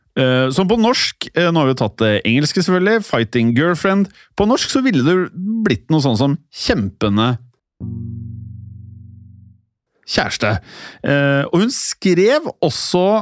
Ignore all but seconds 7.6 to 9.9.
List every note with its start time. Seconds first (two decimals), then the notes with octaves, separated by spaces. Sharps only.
7.81 F#2 A#2